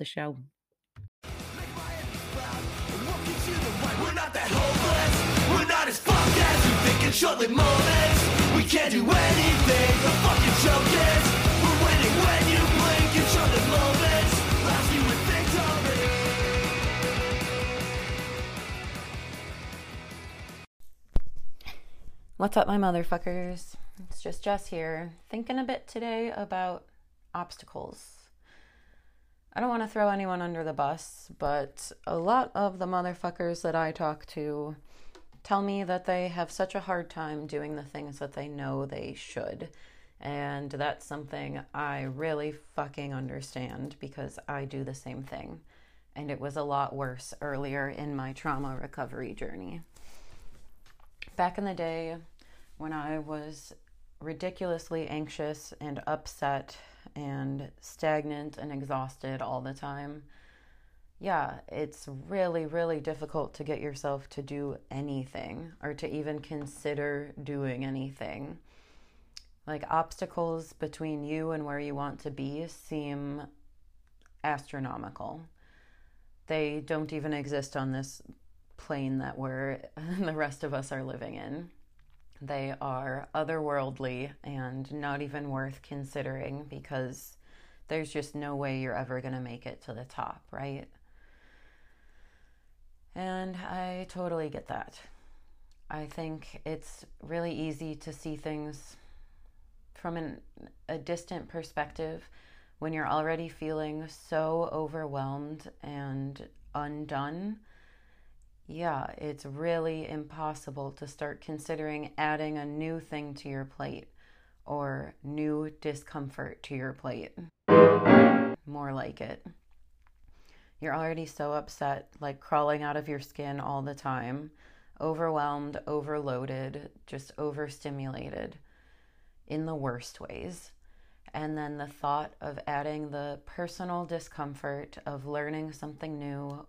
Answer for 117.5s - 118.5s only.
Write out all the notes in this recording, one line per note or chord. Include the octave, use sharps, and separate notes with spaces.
G#2 E3 G#3
B1 A#2 A#3 C#4 G4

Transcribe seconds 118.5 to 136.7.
more like it. You're already so upset, like crawling out of your skin all the time, overwhelmed, overloaded, just overstimulated in the worst ways. And then the thought of adding the personal discomfort of learning something new